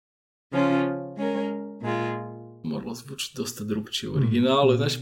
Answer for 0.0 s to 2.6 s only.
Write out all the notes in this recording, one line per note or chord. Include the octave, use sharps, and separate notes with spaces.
C#3 F3 C#4 F4
G#3 C#4 A#4
A#2 G#3 F4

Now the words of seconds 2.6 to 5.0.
moralo zvučiti dosta drugčije u originalu. Znači,